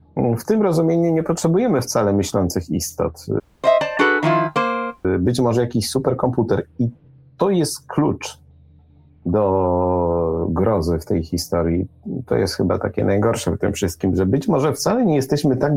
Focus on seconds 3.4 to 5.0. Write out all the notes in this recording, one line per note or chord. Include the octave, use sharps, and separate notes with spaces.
C5 D#5 E5
C5 D5 A5
D4 F#4 G#4 A4 B4
D#3 F3 E4 F4
A#3 C5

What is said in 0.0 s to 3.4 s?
W tym rozumieniu nie potrzebujemy wcale myślących istot.